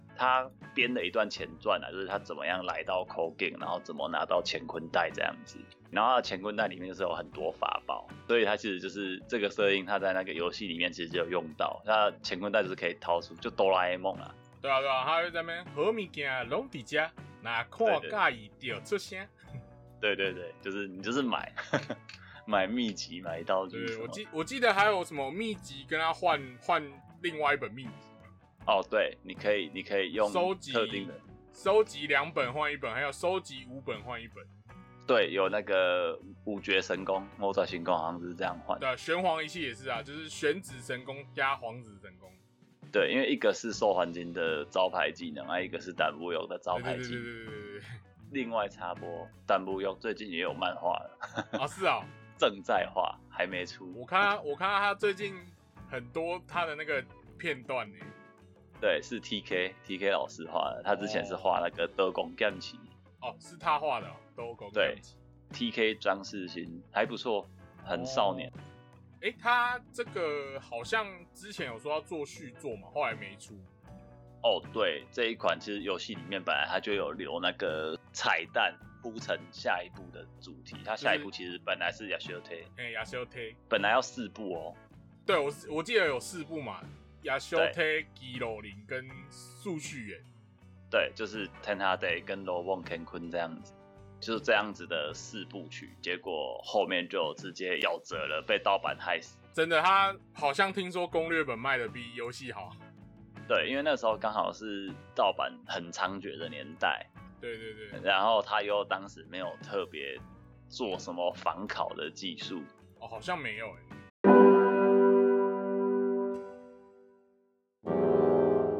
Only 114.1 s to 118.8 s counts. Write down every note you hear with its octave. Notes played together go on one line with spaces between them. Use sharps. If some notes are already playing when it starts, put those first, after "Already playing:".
G3 B3 B4
E2 G#2 D#3 F#3 A3 G4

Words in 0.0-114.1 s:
他编了一段前传啊，就是他怎么样来到 c o g a n 然后怎么拿到乾坤袋这样子。然后他乾坤袋里面就是有很多法宝，所以他其实就是这个设定，他在那个游戏里面其实就有用到。那乾坤袋就是可以掏出，就哆啦 A 梦啊，对啊对啊，他会在那边好物件拢伫遮，那看对对介意就出声。对对对，就是你就是买买秘籍买道具什么对我记我记得还有什么秘籍跟他换换另外一本秘籍嘛，哦，对，你可以，你可以用收集特定的，收集两本换一本，还有收集五本换一本。对，有那个五绝神功、魔爪神功，好像是这样换。对啊，玄黄仪器也是啊，就是玄子神功加黄子神功。对，因为一个是受环境的招牌技能，啊，一个是胆不有的招对对对对牌技能。对对对另外插播，胆不有最近也有漫画。啊，是啊，正在画，还没出。我看他，我看到他最近很多他的那个片段呢。对，是 T K T K 老师画的，他之前是画那个德公干奇 哦，是他画的、哦，都狗对 T K 张世新，还不错，很少年。哎、他这个好像之前有说要做续作嘛，后来没出。哦，对，这一款其实游戏里面本来它就有留那个彩蛋铺成下一步的主题，它下一步其实本来是 Yashote，哎、亚修推，本来要四部哦，对我我记得有四部嘛，亚修特、基罗林跟速序员。对，就是 Tenha Day 跟 o n Ken Kun 这样子，就是这样子的四部曲，结果后面就直接夭折了，被盗版害死。真的，他好像听说攻略本卖的比游戏好。对，因为那时候刚好是盗版很猖獗的年代，对对对，然后他又当时没有特别做什么防考的技术，哦，好像没有哎。